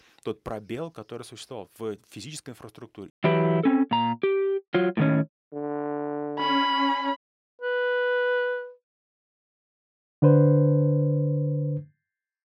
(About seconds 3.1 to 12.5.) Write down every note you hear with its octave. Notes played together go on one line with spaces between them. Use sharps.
E3 F#3 E4 G4 B4
C4 C#4 A4
A#2 A#5
G4
F#3 F4
A2 D#3 C#4
D3
C#4 B5
B4
D3 D4 B4 C5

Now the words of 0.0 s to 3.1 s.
тот пробел, который существовал в физической инфраструктуре.